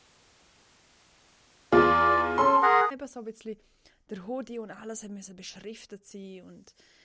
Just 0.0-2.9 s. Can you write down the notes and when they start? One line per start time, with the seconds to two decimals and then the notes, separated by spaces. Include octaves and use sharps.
1.72 E2 F4 G#4 D5
2.38 C#4 A4 C6
2.62 G#4 A#4 F#5